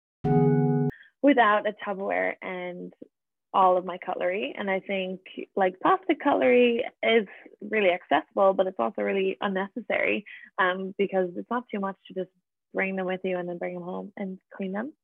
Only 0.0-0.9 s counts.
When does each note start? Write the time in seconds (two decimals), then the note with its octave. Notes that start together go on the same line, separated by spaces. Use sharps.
0.24 D3 E3 B3 G#4 F#5